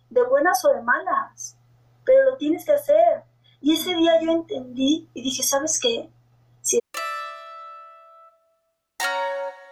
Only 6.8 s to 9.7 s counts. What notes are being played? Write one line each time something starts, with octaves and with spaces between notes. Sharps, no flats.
D5 E5
C#4 C#5 F#5 A#5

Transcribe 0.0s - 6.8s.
de buenas o de malas pero lo tienes que hacer. Y ese día yo entendí y dije, ¿sabes qué? Si